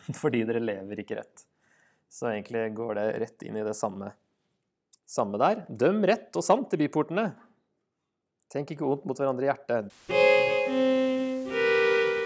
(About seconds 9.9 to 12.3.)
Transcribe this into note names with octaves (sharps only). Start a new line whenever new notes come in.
G#4 C5 C#5
C4
G4 A#4 B4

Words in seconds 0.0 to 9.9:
fordi dere lever ikke rett. Så egentlig går det rett inn i det samme, samme der. Døm rett og sant i byportene. Tenk ikke vondt mot hverandre i hjertet.